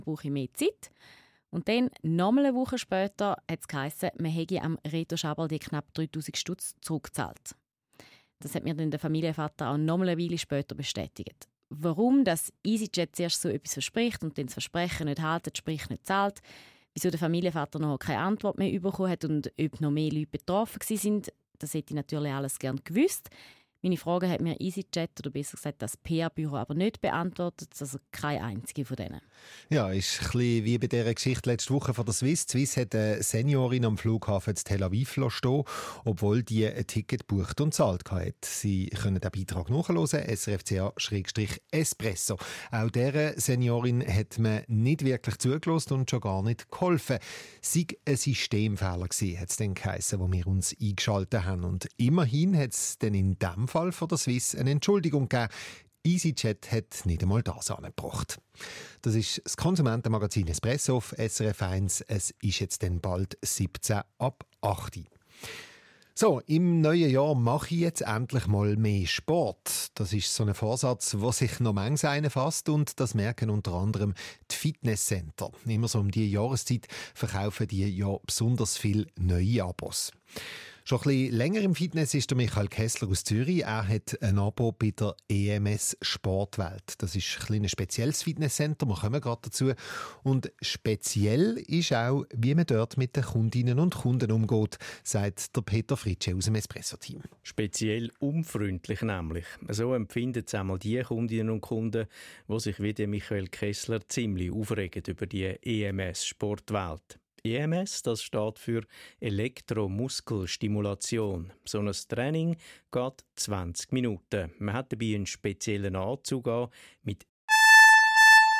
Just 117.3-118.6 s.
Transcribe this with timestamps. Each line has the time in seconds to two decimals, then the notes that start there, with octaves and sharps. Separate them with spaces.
117.51 A5
118.16 A5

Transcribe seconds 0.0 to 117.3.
brauche mehr Zeit. Und dann, nochmal eine Woche später, hat es geheißen, man hätte am Reto Schabel die knapp 3000 Stutz zurückgezahlt. Das hat mir dann der Familienvater auch nochmal eine Weile später bestätigt warum das EasyJet zuerst so etwas verspricht und dann das Versprechen nicht haltet, sprich nicht zahlt, wieso der Familienvater noch keine Antwort mehr bekommen hat und ob noch mehr Leute betroffen sind, das hätte ich natürlich alles gern gewusst. Meine Frage hat mir EasyJet oder besser gesagt das PR-Büro aber nicht beantwortet, also keine einzige von denen. Ja, ist ein bisschen wie bei dieser Geschichte letzte Woche von der Swiss. Die Swiss hat eine Seniorin am Flughafen Tel Aviv stehen, obwohl die ein Ticket bucht und zahlt hat. Sie können den Beitrag nachhören, srfca-espresso. Auch dieser Seniorin hat man nicht wirklich zugelassen und schon gar nicht geholfen. Sei ein Systemfehler gewesen, hat es dann geheissen, wo wir uns eingeschaltet haben. Und immerhin hat es dann in dem Fall von der Swiss eine Entschuldigung gegeben. EasyChat hat nicht einmal das angebracht. Das ist das Konsumentenmagazin Espresso auf SRF 1. Es ist jetzt dann bald 17 ab 8 so, im neuen Jahr mache ich jetzt endlich mal mehr Sport. Das ist so ein Vorsatz, wo sich noch manches eine fasst und das merken unter anderem die Fitnesscenter. Immer so um die Jahreszeit verkaufen die ja besonders viel neue Abos. Schon ein bisschen länger im Fitness ist der Michael Kessler aus Zürich. Er hat ein Abo bei der EMS Sportwelt. Das ist ein, ein spezielles Fitnesscenter, wir kommen gerade dazu. Und speziell ist auch, wie man dort mit den Kundinnen und Kunden umgeht, sagt der Peter Fritsche aus dem Espresso-Team. Speziell unfreundlich nämlich. So empfinden es einmal die Kundinnen und Kunden, die sich wie der Michael Kessler ziemlich aufregen über die EMS Sportwelt. EMS, das steht für Elektromuskelstimulation. So ein Training geht 20 Minuten. Man hat dabei einen speziellen Anzug an mit